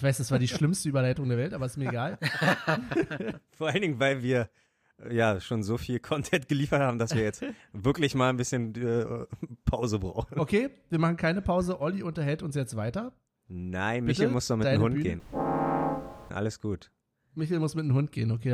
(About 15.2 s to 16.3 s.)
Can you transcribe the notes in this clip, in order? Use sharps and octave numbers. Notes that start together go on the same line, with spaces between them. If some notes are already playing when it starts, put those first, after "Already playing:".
D#3 F3 A3 C4 C#4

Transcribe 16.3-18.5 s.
Alles gut. Michael muss mit dem Hund gehen. Okay,